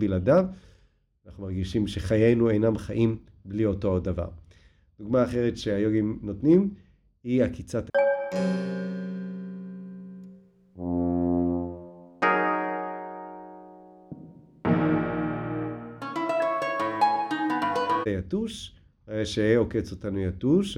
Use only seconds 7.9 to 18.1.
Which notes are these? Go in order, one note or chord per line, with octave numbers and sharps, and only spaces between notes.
C#5 G#5
F#2 C3
F2
F#3 D#4 G#4 A#4
A#1 A#2 D#3
C#4
E4
E5
C#5
C#5
A2
G#5
D#4
B3
G2
B4
A2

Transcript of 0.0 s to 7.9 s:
בלעדיו. אנחנו מרגישים שחיינו אינם חיים בלי אותו דבר. דוגמה אחרת שהיוגים נותנים היא עקיצת